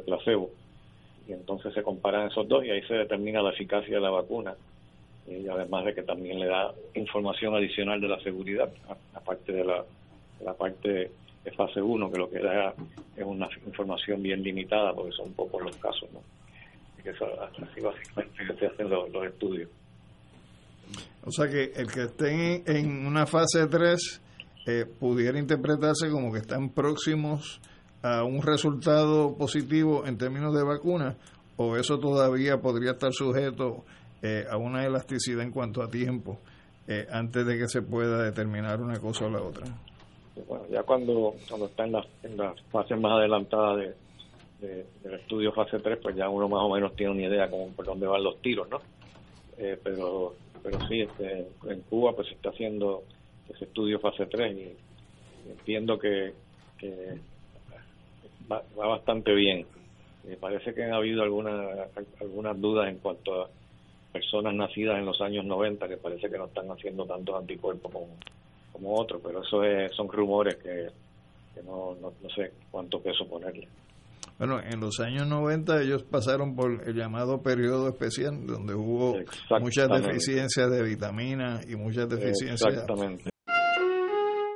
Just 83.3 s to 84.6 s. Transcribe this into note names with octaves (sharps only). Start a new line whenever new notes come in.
F5
F#4
G#4